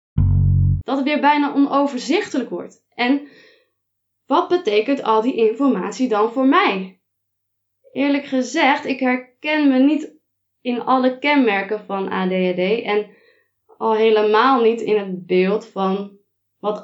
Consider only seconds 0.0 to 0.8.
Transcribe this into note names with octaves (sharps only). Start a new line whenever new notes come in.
F#1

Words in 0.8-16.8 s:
dat het weer bijna onoverzichtelijk wordt. En wat betekent al die informatie dan voor mij? Eerlijk gezegd, ik herken me niet in alle kenmerken van ADHD en al helemaal niet in het beeld van wat